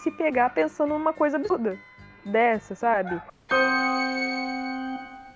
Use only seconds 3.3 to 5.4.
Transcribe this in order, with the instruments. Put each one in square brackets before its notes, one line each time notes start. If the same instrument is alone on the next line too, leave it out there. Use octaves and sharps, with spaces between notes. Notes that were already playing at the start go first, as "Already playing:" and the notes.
[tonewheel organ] C4 F#5 G5 [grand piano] C5 D#6 G6 [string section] C#7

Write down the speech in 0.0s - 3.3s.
se pegar pensando numa coisa absurda dessa, sabe?